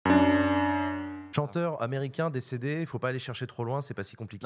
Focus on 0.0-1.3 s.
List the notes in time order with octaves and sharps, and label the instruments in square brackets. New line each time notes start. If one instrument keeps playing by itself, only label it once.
[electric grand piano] F#2 D4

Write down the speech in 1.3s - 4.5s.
Chanteur américain décédé, il faut pas aller chercher trop loin, c'est pas si compliqué.